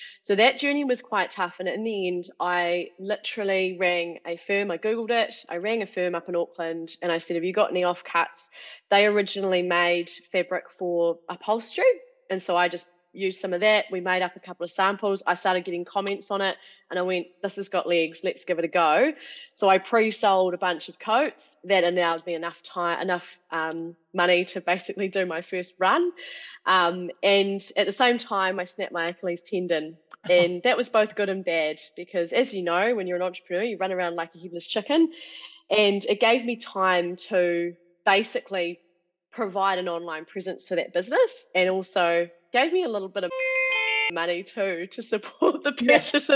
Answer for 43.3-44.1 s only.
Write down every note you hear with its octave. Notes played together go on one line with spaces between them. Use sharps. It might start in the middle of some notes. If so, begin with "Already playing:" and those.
Already playing: C5
C7 D#7
C7 D#7
A4 D#7 G7
D7 F7